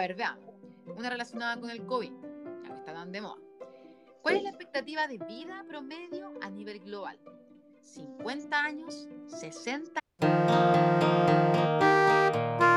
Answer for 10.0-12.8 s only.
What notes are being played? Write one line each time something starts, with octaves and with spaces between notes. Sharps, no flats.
D#3 F3
A#3 D#4
D#3
A#3 D#4
D#3
A#3 D#4
D#3 G4
A#3 D#4
A#2
A#3 F4